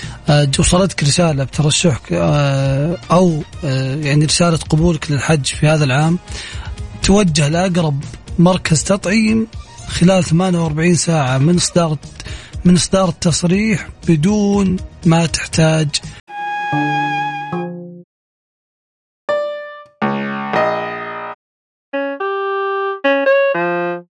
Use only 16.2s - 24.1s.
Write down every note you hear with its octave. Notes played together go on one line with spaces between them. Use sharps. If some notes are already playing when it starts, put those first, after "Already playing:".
G#5
D3
F3
D5
C#2
A#1 D#5
C#4
G4
C#4
C#5
F3